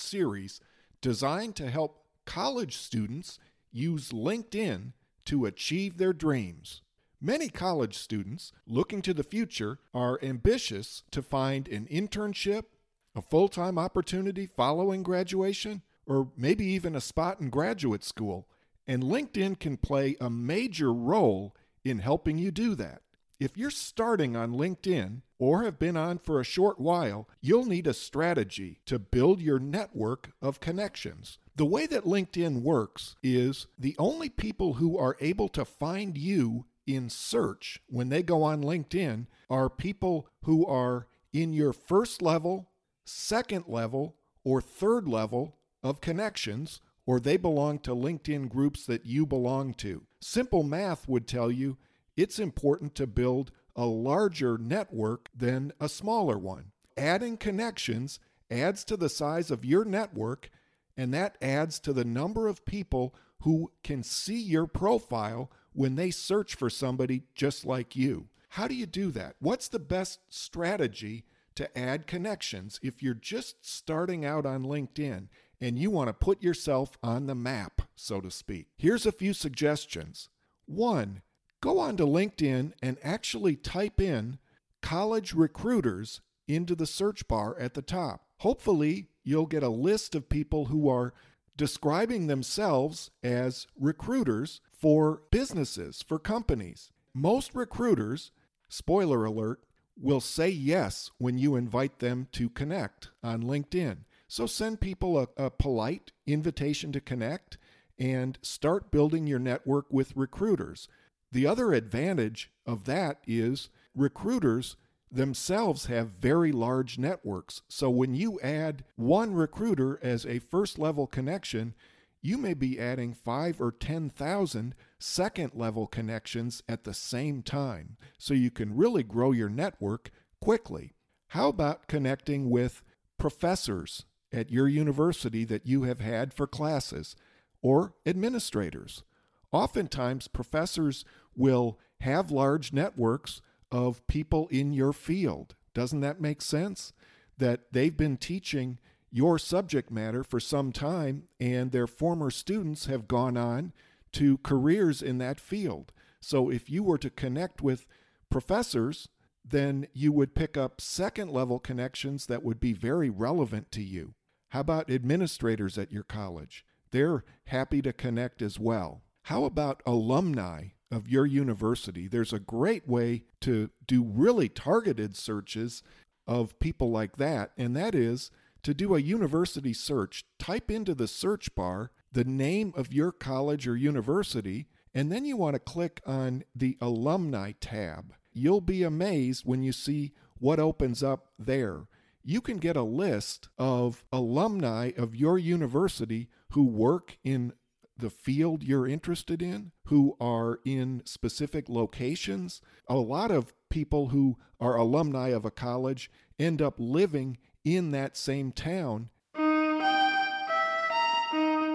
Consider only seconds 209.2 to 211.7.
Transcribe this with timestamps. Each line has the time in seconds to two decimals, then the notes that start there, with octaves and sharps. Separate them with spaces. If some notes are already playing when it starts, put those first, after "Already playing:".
209.36 D#4
209.82 G5
210.48 E5
210.92 A#5
211.32 D#4